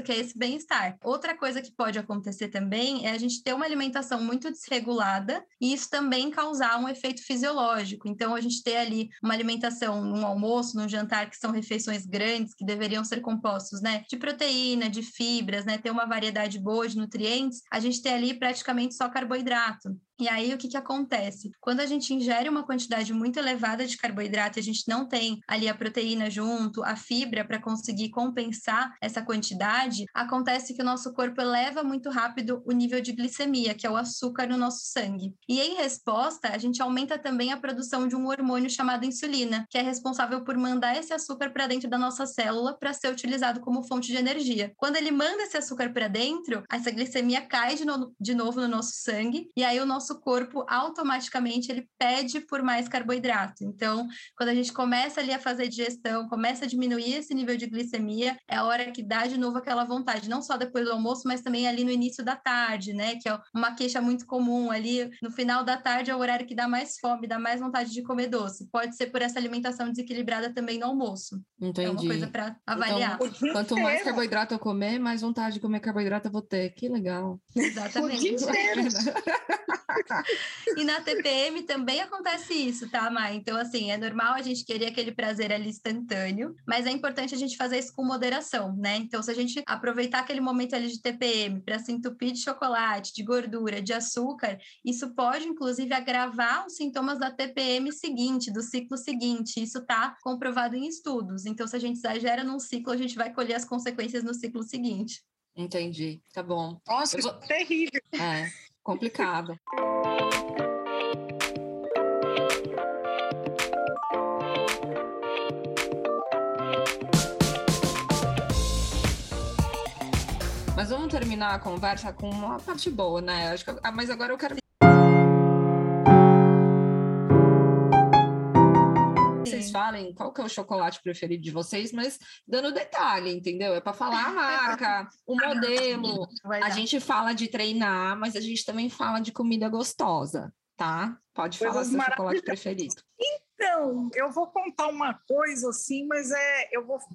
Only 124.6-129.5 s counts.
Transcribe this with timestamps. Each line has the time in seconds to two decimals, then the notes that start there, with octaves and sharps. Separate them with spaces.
124.81 C#3 F3 F5
126.06 C#3 F#3 G5
127.30 C#3 E3 G3
127.92 G5
128.13 G#5
128.54 C3 E3 G3 A#5
128.75 A#5
128.96 A#5
129.16 B5